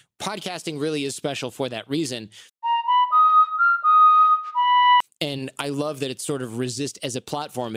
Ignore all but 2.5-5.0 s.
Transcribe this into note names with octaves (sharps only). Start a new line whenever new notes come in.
A#5
B5
D#6
F6
D#6
B5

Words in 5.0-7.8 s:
And I love that it's sort of resist as a platform.